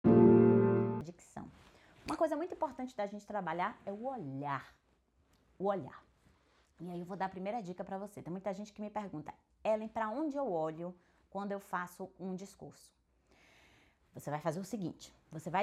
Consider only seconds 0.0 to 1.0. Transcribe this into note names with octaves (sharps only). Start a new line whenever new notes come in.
A#2 F3 G3 A3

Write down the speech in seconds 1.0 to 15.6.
dicção. Uma coisa muito importante da gente trabalhar é o olhar. O olhar. E aí eu vou dar a primeira dica para você. Tem muita gente que me pergunta, Ellen, para onde eu olho quando eu faço um discurso? Você vai fazer o seguinte: você vai